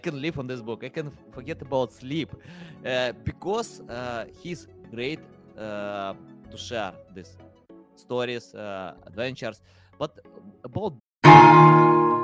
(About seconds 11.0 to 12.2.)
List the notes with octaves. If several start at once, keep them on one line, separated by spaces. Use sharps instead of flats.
A#2 D#3 F4 A#4 G#5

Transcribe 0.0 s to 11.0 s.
can live on this book. I can forget about sleep uh, because uh, he's great uh, to share these stories, uh, adventures. But about